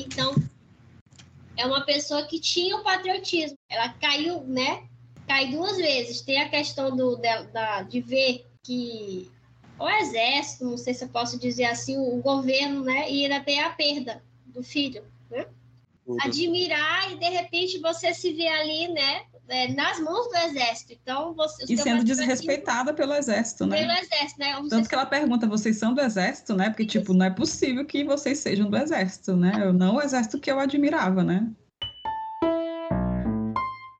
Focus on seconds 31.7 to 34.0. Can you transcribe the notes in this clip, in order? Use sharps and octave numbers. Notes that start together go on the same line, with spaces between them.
F#7
A5
E4
B1
A2
C6